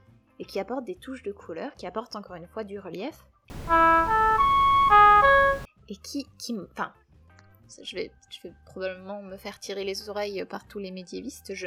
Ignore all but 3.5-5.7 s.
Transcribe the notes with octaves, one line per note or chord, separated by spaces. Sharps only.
E4
A4
C#6
G#4
C#5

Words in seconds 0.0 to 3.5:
et qui apportent des touches de couleur, qui apportent encore une fois du relief